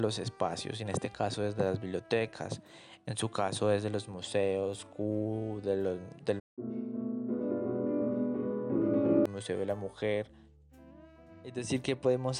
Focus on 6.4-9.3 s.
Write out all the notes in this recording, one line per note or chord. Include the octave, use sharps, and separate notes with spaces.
B2 A3 F4
B2 A3
B2 G#3 B3 F4
D4
F4
B2 G#3 B3 F#4
D4
D4
B2 G#3 B3
B2 G#3 B3
A2 F3 G#3 C#4
D4
C#4
A2 F3 G#3 D4